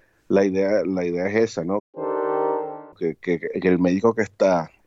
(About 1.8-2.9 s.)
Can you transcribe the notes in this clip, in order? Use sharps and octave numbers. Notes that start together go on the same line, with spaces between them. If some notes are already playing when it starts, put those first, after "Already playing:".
D#3 D4 G4 A4 A#4 C5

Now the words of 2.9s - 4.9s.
Que, que, el médico que está